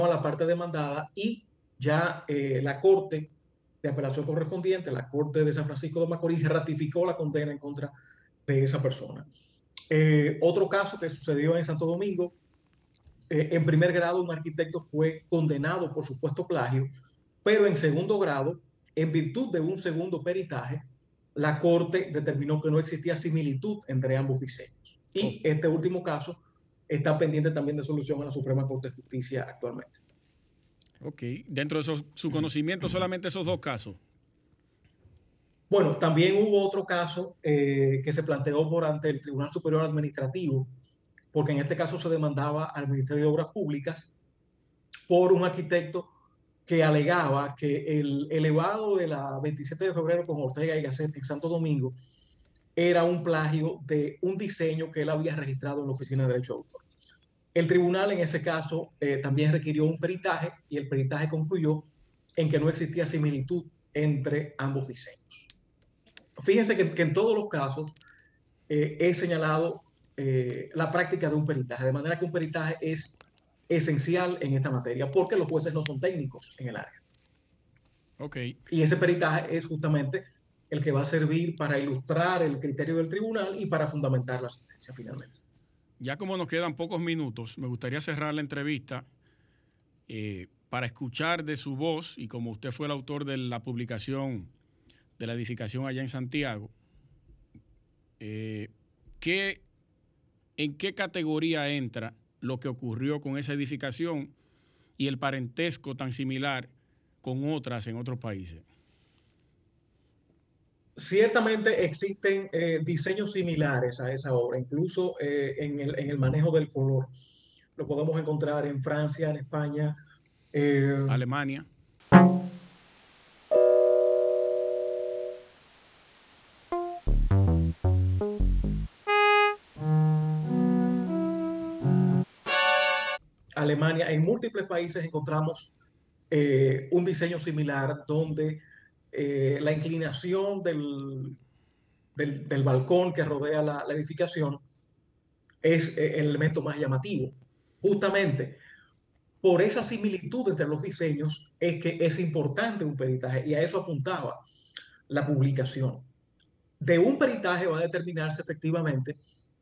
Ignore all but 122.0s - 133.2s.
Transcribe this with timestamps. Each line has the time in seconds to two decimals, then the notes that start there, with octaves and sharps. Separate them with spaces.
122.12 C#3 F3 F#3
123.51 F#4 B4 D5 D#5
126.72 F4
127.07 D1
127.31 G2
127.47 E2
127.84 F#2
128.21 G#3
128.40 F#1
128.63 G#1
129.09 G#4
129.79 D#3
130.44 F#3 B3
131.11 E4
131.82 C#3 F#3
132.47 C#5 D5 F#5 A5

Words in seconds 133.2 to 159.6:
Alemania. En múltiples países encontramos un diseño similar donde la inclinación del, del, balcón que rodea la, la edificación es el elemento más llamativo. Justamente por esa similitud entre los diseños es que es importante un peritaje y a eso apuntaba la publicación. De un peritaje va a determinarse efectivamente